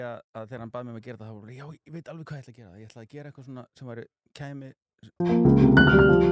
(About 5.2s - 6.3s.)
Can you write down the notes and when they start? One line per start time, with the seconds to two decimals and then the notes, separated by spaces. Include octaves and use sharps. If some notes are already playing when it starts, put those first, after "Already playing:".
Already playing: F3 G6
5.29 A#3
5.44 C#2
5.61 C3
5.77 D2 F#6
5.87 F6
5.93 G3
5.99 F6
6.09 F3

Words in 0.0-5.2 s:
að, að þegar hann bað mig um að gera það þá var ég, já, ég veit alveg hvað ég ætla að gera. Ég ætla að gera eitthvað svona sem var kæmi